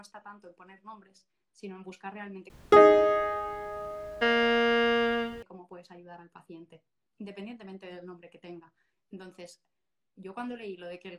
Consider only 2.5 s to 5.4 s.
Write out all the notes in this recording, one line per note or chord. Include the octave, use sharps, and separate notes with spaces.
D#4 G#4
A#3